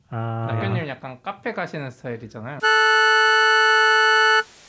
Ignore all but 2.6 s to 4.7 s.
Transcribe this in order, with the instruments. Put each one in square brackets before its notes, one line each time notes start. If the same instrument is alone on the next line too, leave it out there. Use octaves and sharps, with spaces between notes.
[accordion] A4 F#6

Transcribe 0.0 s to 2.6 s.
아, 낙변님 약간 카페 가시는 스타일이잖아요.